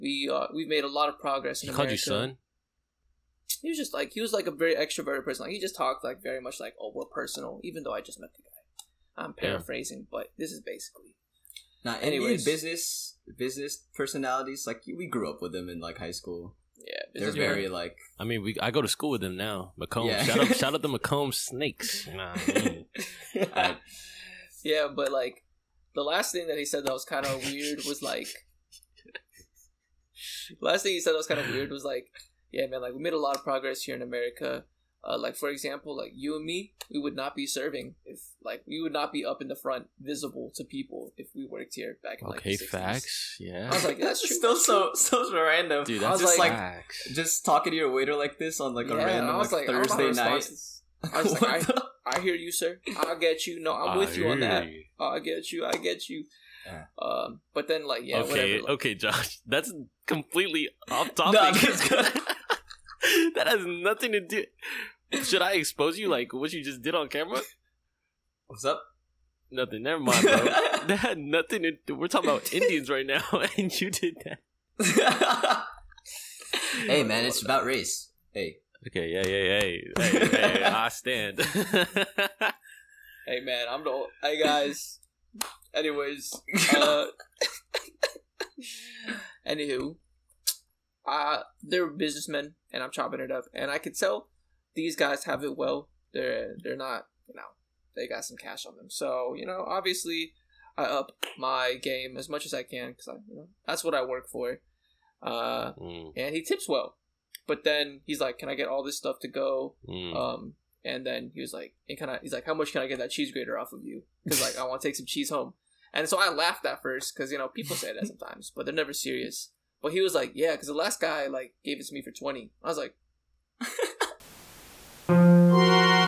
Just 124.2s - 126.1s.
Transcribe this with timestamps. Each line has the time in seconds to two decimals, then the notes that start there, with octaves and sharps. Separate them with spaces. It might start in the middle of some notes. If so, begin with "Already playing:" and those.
125.09 F3
125.50 F#4 A#4 C6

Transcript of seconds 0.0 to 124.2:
we uh we've made a lot of progress. In He called you son. He was just like he was like a very extroverted person. Like he just talked like very much like, oh, we're personal, even though I just met the guy. I'm Yeah. paraphrasing, but this is basically. Now, anyway, business business personalities, like we grew up with them in like high school. Yeah, They're very man. like I mean, we I go to school with them now. McCombs. Yeah. Shout out, shout out to McCombs Snakes. Nah, mm. I- yeah, but like the last thing that he said that was kind of weird was like last thing he said that was kind of weird was like, yeah, man, like we made a lot of progress here in America. Uh, like for example, like you and me, we would not be serving if like we would not be up in the front, visible to people if we worked here back in like Okay, the 60s. facts. Yeah. I was like, that's true. Still so so random. Dude, I was just like- like just talking to your waiter like this on like a random I was like, like, I don't know how to Thursday respond night. I was like, I, What the- I hear you, sir. I'll get you. No, I'm with you on that. I get you. I get you. Yeah. Um, but then like yeah, okay, whatever. like- okay, Josh. That's completely off topic. No, that has nothing to do. Should I expose you like what you just did on camera? What's up? Nothing. Never mind, bro. that had nothing to do. We're talking about Indians right now, and you did that. hey man, it's about race. Hey, Okay, yeah, yeah, hey, hey, hey, I stand. Hey man, I'm the hey guys. Anyways, uh, anywho, uh, they're businessmen, and I'm chopping it up, and I could tell these guys have it well. They're they're not, you know, they got some cash on them. So you know, obviously, I up my game as much as I can because I, you know, that's what I work for. Uh, Mm, and he tips well, but then he's like, "Can I get all this stuff to go?" mm. Um, and then he was like, and kind of, he's like, how much can I get that cheese grater off of you? Because like, I want to take some cheese home. And so I laughed at first because you know people say that sometimes, but they're never serious. But he was like, yeah, because the last guy like gave it to me for twenty. I was like, I